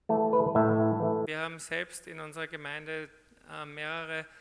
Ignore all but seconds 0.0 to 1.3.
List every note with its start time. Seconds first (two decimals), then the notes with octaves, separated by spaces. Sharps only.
0.09 E3 A3 A4
0.33 B4
0.55 A2 E5
1.00 E3 A3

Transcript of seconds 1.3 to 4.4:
wir haben selbst in unserer Gemeinde äh, mehrere